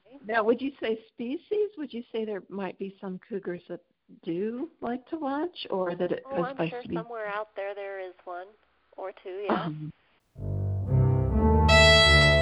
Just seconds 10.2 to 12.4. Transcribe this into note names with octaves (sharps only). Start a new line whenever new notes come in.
G1
C2 G2 C3
D#2 A3
E5
D2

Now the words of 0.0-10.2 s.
Now, would you say species? Would you say there might be some cougars that do like to watch, or that it oh, I'm sure species? somewhere out there there is one or two, yeah. Um,